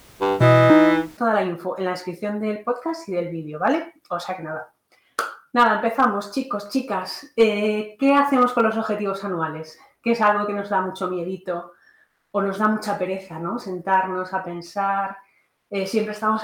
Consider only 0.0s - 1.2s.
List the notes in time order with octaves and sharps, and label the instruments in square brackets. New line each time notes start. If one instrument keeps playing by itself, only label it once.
[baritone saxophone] G2
[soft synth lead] B2 [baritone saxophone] E3 [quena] D#5
[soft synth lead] D#4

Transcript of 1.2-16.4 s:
toda la info en la descripción del podcast y del vídeo, ¿vale? O sea que nada, Nada, empezamos, chicos, chicas. Eh, ¿Qué hacemos con los objetivos anuales? Que es algo que nos da mucho miedito o nos da mucha pereza, ¿no? Sentarnos a pensar. Eh, siempre estamos